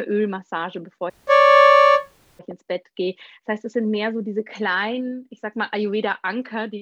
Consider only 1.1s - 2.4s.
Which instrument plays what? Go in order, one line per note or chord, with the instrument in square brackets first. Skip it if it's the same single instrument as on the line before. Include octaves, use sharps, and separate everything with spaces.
[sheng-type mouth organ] C#5 D5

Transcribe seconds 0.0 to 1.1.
Ölmassage, bevor